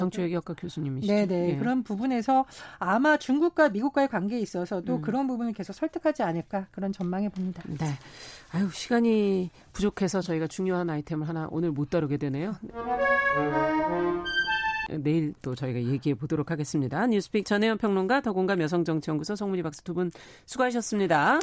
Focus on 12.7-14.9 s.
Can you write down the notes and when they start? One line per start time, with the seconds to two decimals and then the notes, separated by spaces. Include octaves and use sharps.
12.71 A#3
12.85 B3
12.98 C#5
13.33 D3
13.49 D#4
13.86 F3
14.25 G6
14.48 A5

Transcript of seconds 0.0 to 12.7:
정치외교학과 교수님이시죠. 네네 예. 그런 부분에서 아마 중국과 미국과의 관계에 있어서도 음. 그런 부분을 계속 설득하지 않을까 그런 전망해 봅니다. 네. 아유 시간이 부족해서 저희가 중요한 아이템을 하나 오늘 못 다루게 되네요.